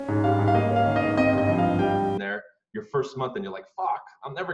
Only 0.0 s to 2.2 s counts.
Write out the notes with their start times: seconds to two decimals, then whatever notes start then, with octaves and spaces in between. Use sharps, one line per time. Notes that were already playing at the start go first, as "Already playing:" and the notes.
Already playing: C#4
0.08 G#2
0.24 G3 F5
0.39 G#2
0.48 F5
0.54 A#3 D#5
0.71 C#4
0.76 F5
0.86 D#3
0.91 F5
0.96 D#5
1.02 G#2
1.17 C4 D#5
1.33 G2 D#5
1.49 F3
1.58 F5
1.64 G2
1.79 G3 G5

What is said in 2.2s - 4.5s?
there your first month and you're like, fuck, I'm never